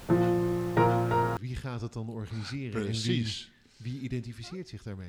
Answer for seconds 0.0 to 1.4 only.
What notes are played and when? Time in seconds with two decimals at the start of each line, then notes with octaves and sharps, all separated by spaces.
0.09 A#2 F3
0.77 A#2 F3 A#4 A#5
1.11 A#4 A#5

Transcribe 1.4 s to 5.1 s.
Wie gaat het dan organiseren? Precies. En wie, wie identificeert zich daarmee?